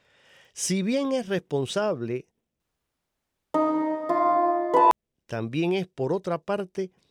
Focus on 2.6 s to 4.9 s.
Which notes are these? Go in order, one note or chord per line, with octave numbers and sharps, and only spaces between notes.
D#4
F4
B4 A5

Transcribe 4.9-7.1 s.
también es por otra parte